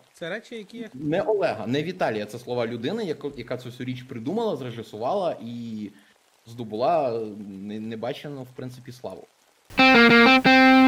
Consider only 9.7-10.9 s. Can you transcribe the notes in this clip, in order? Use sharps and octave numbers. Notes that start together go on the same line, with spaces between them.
C4
A#3
A#3
C4
C4